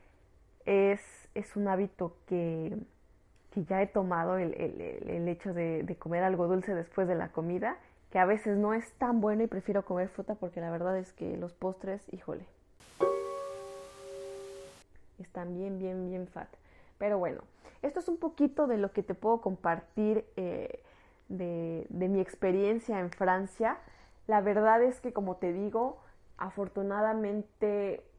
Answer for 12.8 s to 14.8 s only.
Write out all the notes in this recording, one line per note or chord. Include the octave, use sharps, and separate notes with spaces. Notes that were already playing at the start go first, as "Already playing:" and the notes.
G4 A#4 C#5 C#6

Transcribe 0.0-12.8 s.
es, es un hábito que, que ya he tomado el, el, hecho de, de, comer algo dulce después de la comida, que a veces no es tan bueno y prefiero comer fruta porque la verdad es que los postres, híjole,